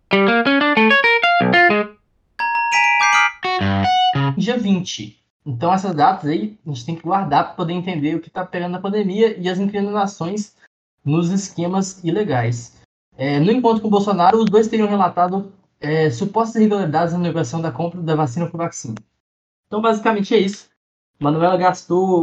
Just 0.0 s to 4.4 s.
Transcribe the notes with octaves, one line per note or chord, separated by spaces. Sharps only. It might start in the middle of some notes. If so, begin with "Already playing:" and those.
G3
A#3
C#4
D4
A3
C#5
A#4
F5
B1
F4
G#3
A#5 G#6
A#5
G#5 A#5 B6 D7 D#7 F7
D7
G#5 D6 G6 C7
D#6 F6 B6 C7 D7 F#7
F#4
G2
F#5
C#3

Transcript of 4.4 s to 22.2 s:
dia 20. Então essas datas aí a gente tem que guardar para poder entender o que está pegando na pandemia e as incriminações nos esquemas ilegais. É, no encontro com o Bolsonaro, os dois teriam relatado é, supostas irregularidades na negociação da compra da vacina com vacina. Então, basicamente é isso. Manuela gastou